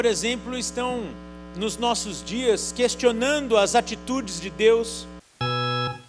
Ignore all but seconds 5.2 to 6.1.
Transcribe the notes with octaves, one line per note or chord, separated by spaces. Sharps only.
B2 G#5 E6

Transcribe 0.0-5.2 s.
exemplo, estão nos nossos dias questionando as atitudes de Deus,